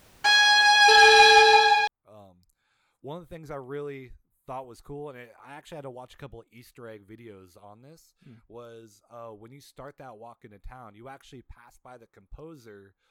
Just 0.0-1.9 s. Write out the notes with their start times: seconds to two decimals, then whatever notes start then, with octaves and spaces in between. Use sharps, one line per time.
0.24 G#5
0.88 A4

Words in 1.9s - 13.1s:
um, one of the things I really thought was cool, and it, I actually had to watch a couple of Easter egg videos on this, Hmm. was uh, when you start that walk into town, you actually pass by the composer